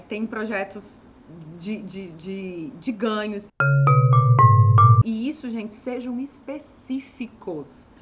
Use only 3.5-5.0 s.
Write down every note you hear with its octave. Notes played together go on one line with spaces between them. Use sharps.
C#3
B2
A#2
G#2
A#2